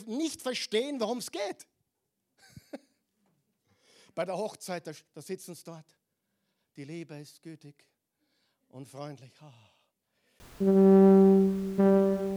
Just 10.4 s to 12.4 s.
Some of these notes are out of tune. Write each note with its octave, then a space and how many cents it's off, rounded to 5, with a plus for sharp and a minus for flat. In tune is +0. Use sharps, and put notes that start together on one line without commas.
G3 -25
G3 -10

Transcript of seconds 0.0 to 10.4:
nicht verstehen, worum es geht. Bei der Hochzeit, da, sitzen sie dort. Die Liebe ist gütig und freundlich.